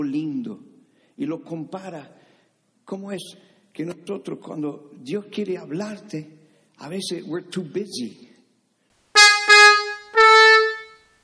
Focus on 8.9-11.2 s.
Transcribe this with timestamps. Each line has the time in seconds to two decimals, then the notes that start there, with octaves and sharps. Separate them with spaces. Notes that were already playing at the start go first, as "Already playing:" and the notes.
9.16 G#4
9.49 G#4
10.16 A4